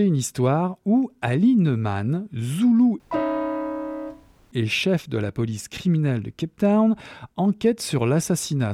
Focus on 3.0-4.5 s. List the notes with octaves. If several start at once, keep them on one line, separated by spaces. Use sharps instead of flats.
C#4 D#4 E5 B5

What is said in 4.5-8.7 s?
et chef de la police criminelle de Cape Town, enquête sur l'assassinat